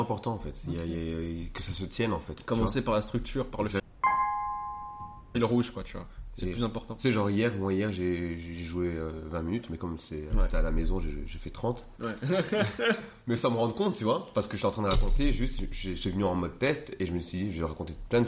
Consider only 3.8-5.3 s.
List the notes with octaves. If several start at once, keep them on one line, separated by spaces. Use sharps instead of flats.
G#5 C6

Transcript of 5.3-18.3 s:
fil rouge quoi, tu vois. C'est Et- plus important. sais genre hier moi hier j'ai joué euh, 20 minutes mais comme c'est c'était à la maison j'ai fait 30 Ouais. mais sans me rendre compte tu vois parce que j'étais en train de raconter juste j'étais venu en mode test et je me suis dit je vais raconter plein de